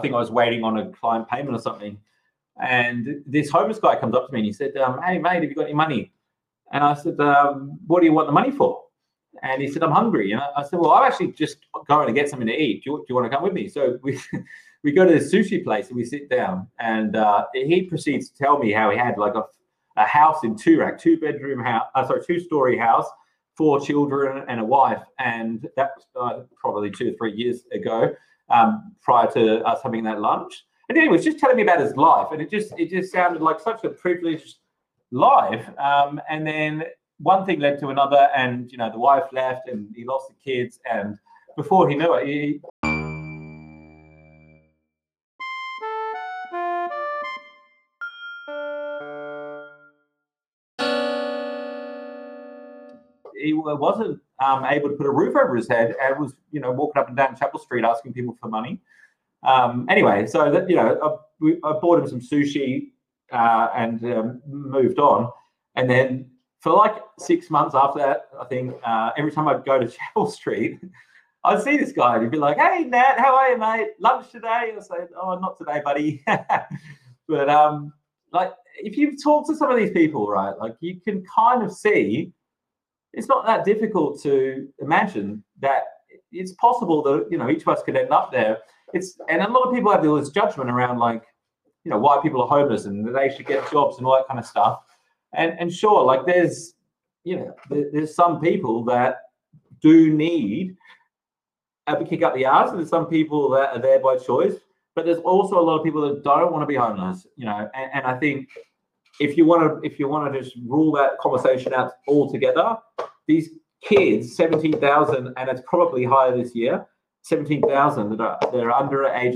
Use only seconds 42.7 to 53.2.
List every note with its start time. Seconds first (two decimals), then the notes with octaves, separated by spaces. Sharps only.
42.83 D#2 D7
45.40 C6
45.82 A4
46.14 F#5
46.53 F4
46.90 D5
47.24 C6
48.01 F6
48.48 D4
49.00 D3
50.79 B3 C#4 D4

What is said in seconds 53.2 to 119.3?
he wasn't um, able to put a roof over his head, and was you know walking up and down Chapel Street asking people for money. Um, anyway, so that you know, I, I bought him some sushi uh, and um, moved on, and then for like six months after that, I think uh, every time I'd go to Chapel Street, I'd see this guy and he'd be like, "Hey Nat, how are you, mate? Lunch today?" I say, "Oh, not today, buddy." but um, like if you talk to some of these people, right, like you can kind of see it's not that difficult to imagine that it's possible that you know each of us could end up there. It's and a lot of people have this judgment around like you know why people are homeless and that they should get jobs and all that kind of stuff. And and sure, like there's you know there, there's some people that do need a kick up the arse, and there's some people that are there by choice. But there's also a lot of people that don't want to be homeless, you know. And, and I think if you want to if you want to just rule that conversation out altogether, these kids, seventeen thousand, and it's probably higher this year, seventeen thousand that are they're under the age